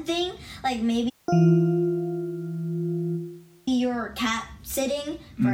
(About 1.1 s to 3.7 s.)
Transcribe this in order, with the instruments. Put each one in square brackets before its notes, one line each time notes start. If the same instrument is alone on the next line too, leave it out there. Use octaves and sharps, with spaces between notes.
[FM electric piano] E3 F4